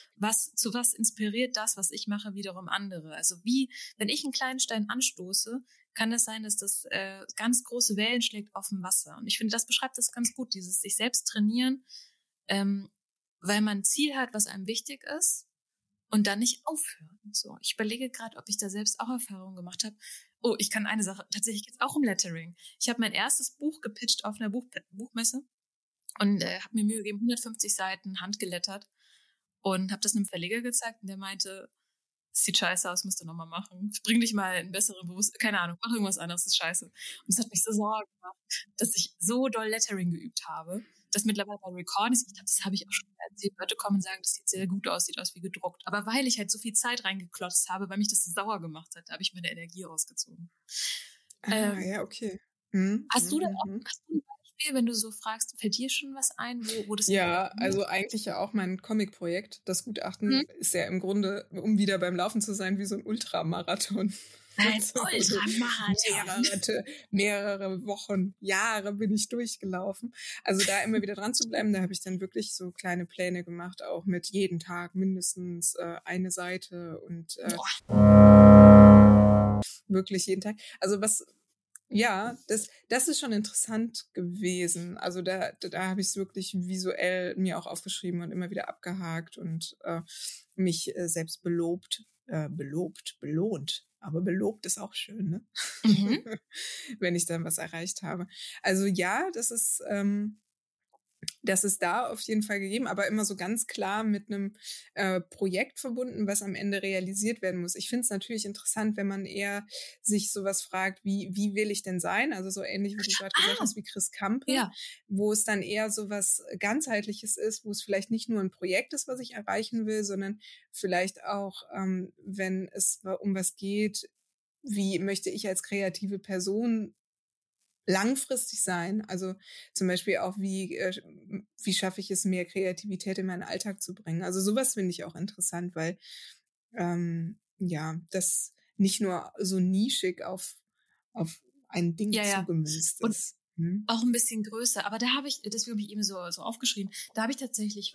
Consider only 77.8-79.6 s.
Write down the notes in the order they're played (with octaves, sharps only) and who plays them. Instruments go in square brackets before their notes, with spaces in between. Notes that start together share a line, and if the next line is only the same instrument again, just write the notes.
[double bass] C#2 G#2